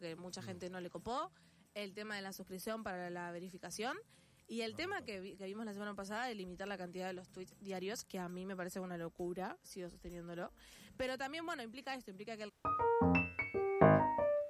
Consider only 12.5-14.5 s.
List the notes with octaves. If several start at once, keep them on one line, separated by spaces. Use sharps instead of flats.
D#6
A#4
F2
E7
C#7
G4
G#1
A#5
D5